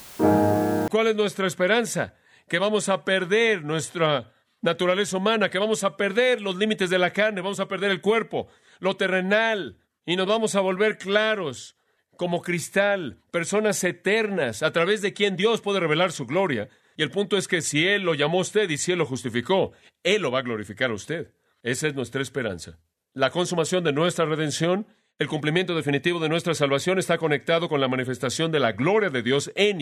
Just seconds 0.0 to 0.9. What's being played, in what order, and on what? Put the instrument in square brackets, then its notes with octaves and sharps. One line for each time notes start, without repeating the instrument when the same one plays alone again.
[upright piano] G#2 F3 A#3 D#4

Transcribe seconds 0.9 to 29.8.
cuál es nuestra esperanza? que vamos a perder nuestra naturaleza humana, que vamos a perder los límites de la carne, vamos a perder el cuerpo, lo terrenal, y nos vamos a volver claros como cristal, personas eternas, a través de quien Dios puede revelar su gloria. Y el punto es que si Él lo llamó a usted y si Él lo justificó, Él lo va a glorificar a usted. Esa es nuestra esperanza. La consumación de nuestra redención el cumplimiento definitivo de nuestra salvación está conectado con la manifestación de la gloria de Dios en